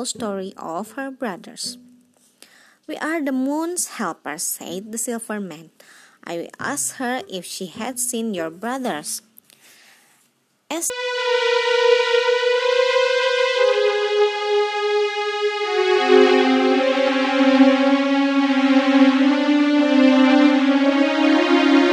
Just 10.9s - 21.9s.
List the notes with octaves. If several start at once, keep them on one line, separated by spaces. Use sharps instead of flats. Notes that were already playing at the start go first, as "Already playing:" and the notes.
Already playing: B4
A#4
B4
C5
G#4
G#4
F#4
C4
C4
C#4
C#4
C4
C#4
D4
C4
C4
C#4
D#4
F4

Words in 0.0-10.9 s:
story of her brothers. We are the moon's helpers, said the silver man. I asked her if she had seen your brothers. As